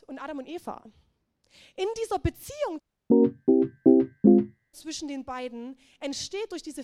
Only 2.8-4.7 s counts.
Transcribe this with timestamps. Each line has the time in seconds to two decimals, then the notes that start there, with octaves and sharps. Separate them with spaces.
3.10 A#3 C#4 F#4 A#4
3.48 C4 E4 G4
3.86 C4 E4 G4
4.24 G#3 C4 F4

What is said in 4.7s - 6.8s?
zwischen den beiden entsteht durch diese